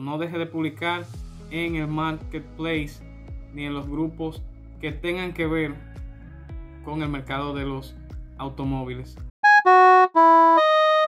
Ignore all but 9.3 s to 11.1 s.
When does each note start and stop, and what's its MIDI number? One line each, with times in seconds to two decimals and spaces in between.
9.44 9.58 80
9.66 10.04 66
10.16 10.57 64
10.57 11.04 75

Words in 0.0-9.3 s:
No deje de publicar en el marketplace ni en los grupos que tengan que ver con el mercado de los automóviles.